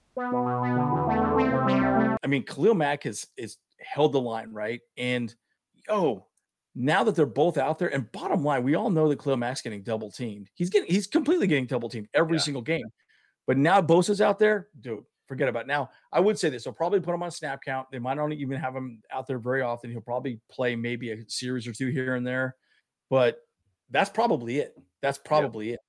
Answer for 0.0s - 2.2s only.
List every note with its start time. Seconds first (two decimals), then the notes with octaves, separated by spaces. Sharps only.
0.17 B3
0.32 B2
0.46 B2
0.62 B3
0.76 D3
0.92 E2
1.07 A3
1.21 D3
1.36 C4
1.51 C3
1.65 G3
1.81 C2
1.96 A3